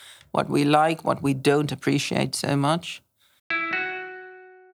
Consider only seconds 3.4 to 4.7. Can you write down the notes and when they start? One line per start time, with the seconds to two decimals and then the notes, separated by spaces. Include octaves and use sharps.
3.50 E4
3.73 F#4